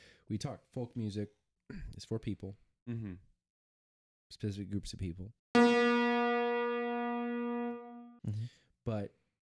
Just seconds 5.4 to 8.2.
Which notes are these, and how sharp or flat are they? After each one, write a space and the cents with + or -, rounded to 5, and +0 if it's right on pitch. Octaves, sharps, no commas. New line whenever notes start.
A#3 +40